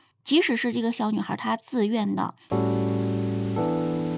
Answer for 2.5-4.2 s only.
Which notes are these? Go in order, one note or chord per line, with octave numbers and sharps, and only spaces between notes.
A2 G3 C#4 F#4 A4
E3 B3 D4 A4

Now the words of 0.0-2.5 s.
即使是这个小女孩，她自愿的，